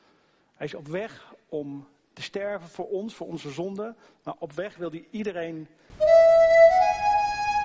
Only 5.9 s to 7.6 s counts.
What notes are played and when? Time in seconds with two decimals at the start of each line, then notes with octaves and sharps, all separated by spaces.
6.00 D#5
6.06 E5
6.69 F#5
6.80 G#5
7.17 G#5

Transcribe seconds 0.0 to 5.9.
Hij is op weg om te sterven voor ons, voor onze zonde. Maar op weg wil hij iedereen